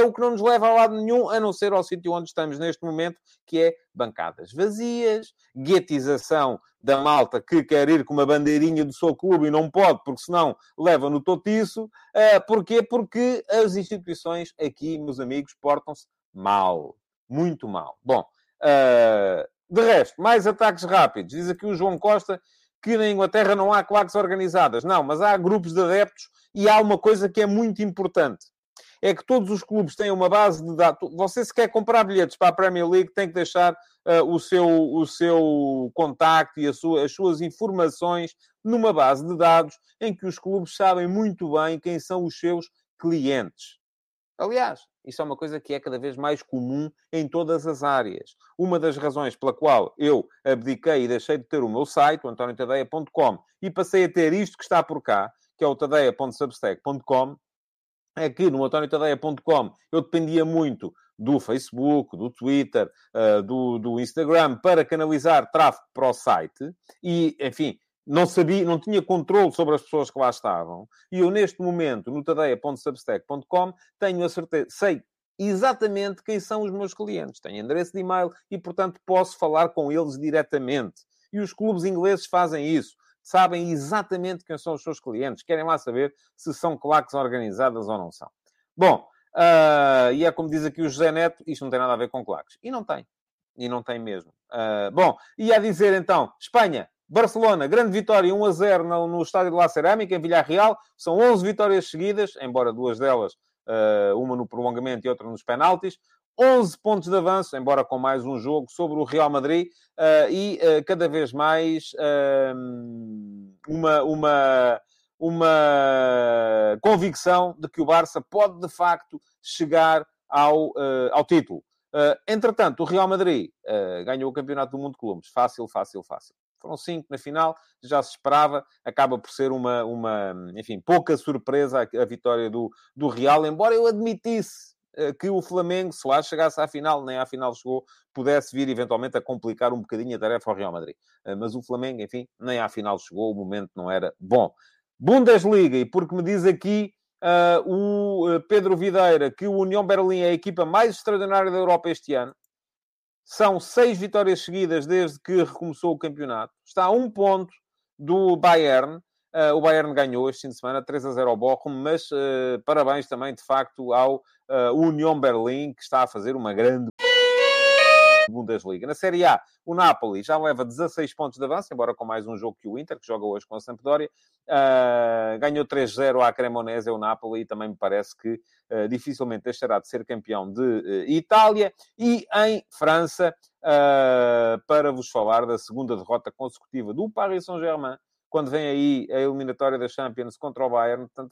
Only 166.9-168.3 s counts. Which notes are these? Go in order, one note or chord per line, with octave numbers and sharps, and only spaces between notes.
B4
C#5
D#5